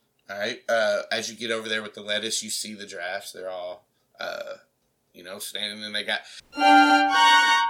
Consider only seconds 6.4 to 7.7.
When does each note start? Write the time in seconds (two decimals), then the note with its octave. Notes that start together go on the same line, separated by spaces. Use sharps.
6.58 D4 G5 F6
7.10 A#5 C#6 F#6 G6